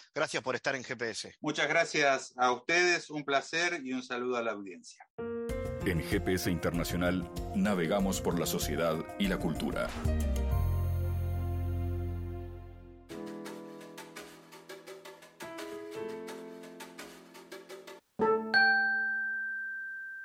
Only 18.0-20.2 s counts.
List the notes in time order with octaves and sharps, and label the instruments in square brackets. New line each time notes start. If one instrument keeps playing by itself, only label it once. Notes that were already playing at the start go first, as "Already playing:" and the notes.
[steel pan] A3 A4
[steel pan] G5 [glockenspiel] G6